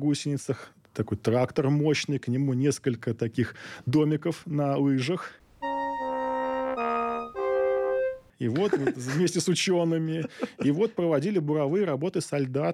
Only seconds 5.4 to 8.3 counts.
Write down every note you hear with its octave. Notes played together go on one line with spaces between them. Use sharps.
C#4 A#5
C4
A#3 D#6
G4 C5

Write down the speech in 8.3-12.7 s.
И вот, вместе с учеными. И вот проводили буровые работы со льда.